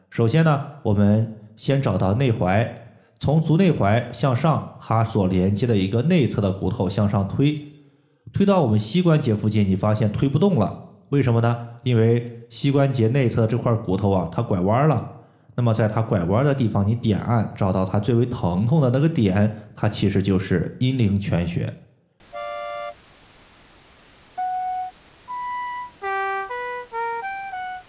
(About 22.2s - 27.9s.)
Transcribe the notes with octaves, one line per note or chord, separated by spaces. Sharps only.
D5 F5
F#5
B5
G4
B4
A#4
G5
F#5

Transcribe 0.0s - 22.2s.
首先呢，我们先找到内踝，从足内踝向上，它所连接的一个内侧的骨头向上推，推到我们膝关节附近，你发现推不动了，为什么呢？因为膝关节内侧这块骨头啊，它拐弯了。那么，在它拐弯的地方，你点按，找到它最为疼痛的那个点，它其实就是阴陵泉穴。